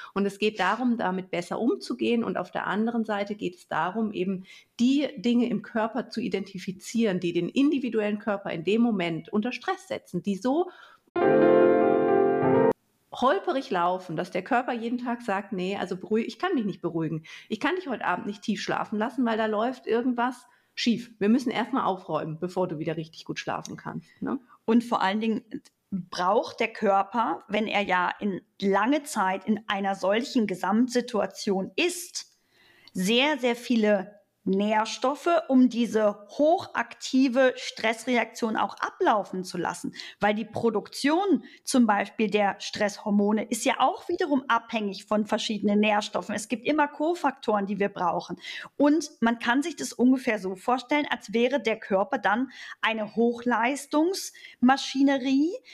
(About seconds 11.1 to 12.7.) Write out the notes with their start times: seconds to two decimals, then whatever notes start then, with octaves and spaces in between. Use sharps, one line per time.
11.16 F4
11.21 D#3 A3 C4 G4
11.41 F4
11.62 F4
11.81 G4
11.94 F4
12.08 G4
12.41 C3 F3 A3 G4
12.54 A#4